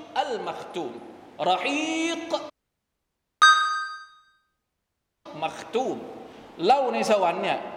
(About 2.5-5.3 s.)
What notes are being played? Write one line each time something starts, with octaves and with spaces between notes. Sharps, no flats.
D#6 G6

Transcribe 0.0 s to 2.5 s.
อัลมัคตูมรฮีก